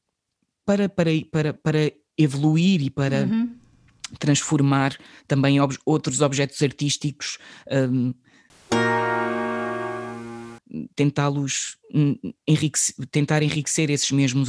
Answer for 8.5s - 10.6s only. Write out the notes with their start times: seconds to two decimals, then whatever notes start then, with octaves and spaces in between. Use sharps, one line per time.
8.72 A#2 A#3 D#4 F#4 A#4